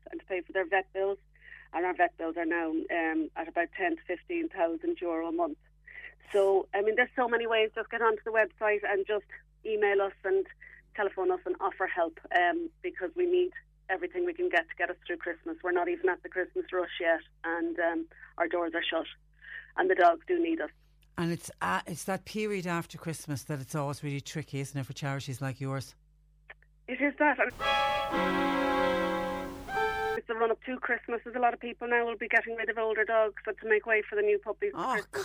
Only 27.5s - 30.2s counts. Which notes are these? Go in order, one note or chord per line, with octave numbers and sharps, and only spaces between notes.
C#5 D5 E5 G#5
F#3 C#4 E4 C5
A4 G5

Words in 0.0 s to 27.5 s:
and to pay for their vet bills. And our vet bills are now um, at about ten to fifteen thousand euro a month. So, I mean, there's so many ways. Just get onto the website and just email us and telephone us and offer help um, because we need everything we can get to get us through Christmas. We're not even at the Christmas rush yet, and um, our doors are shut, and the dogs do need us. And it's uh, it's that period after Christmas that it's always really tricky, isn't it, for charities like yours? It is that, and